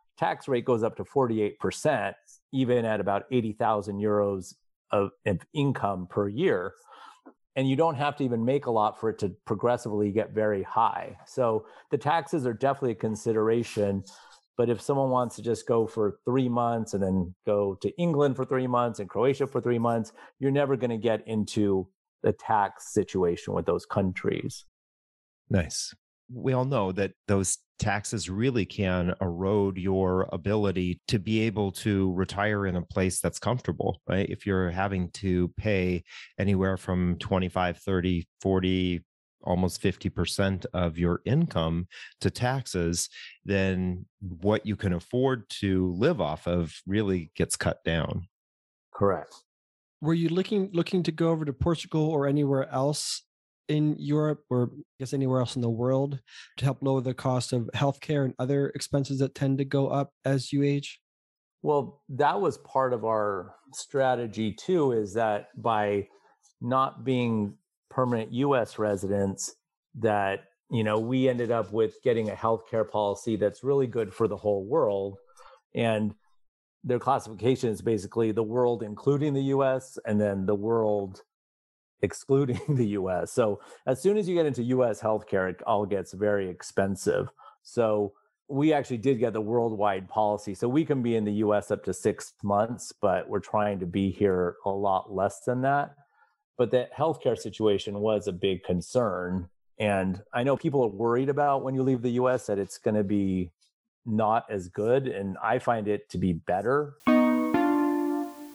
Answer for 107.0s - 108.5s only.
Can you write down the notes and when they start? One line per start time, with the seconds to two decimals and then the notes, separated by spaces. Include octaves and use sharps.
107.07 B3 D#4 C#6
107.54 D4 F4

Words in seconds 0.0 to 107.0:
tax rate goes up to 48%, even at about 80,000 euros of, of income per year. And you don't have to even make a lot for it to progressively get very high. So the taxes are definitely a consideration but if someone wants to just go for three months and then go to England for three months and Croatia for three months, you're never going to get into the tax situation with those countries. Nice. We all know that those taxes really can erode your ability to be able to retire in a place that's comfortable, right? If you're having to pay anywhere from 25, 30, 40, almost 50% of your income to taxes, then what you can afford to live off of really gets cut down. Correct. Were you looking looking to go over to Portugal or anywhere else in Europe or I guess anywhere else in the world to help lower the cost of healthcare and other expenses that tend to go up as you age? Well, that was part of our strategy too, is that by not being permanent US residents that you know we ended up with getting a healthcare policy that's really good for the whole world and their classification is basically the world including the US and then the world excluding the US. So as soon as you get into US healthcare it all gets very expensive. So we actually did get the worldwide policy. So we can be in the US up to 6 months, but we're trying to be here a lot less than that. But that healthcare situation was a big concern. And I know people are worried about when you leave the US that it's going to be not as good. And I find it to be better.